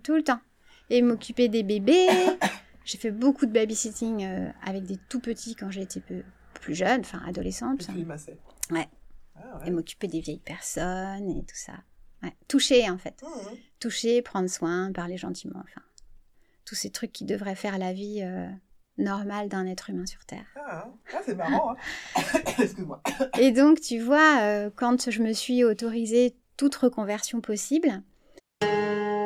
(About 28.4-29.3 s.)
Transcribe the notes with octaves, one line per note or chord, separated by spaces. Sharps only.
G#3